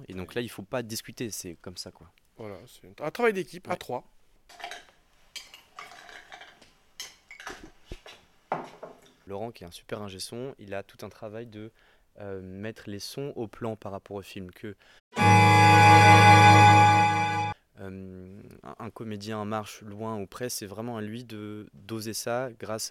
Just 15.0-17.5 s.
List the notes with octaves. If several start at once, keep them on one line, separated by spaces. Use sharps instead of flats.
G#2 D#3 F#3 B4 G#5 D6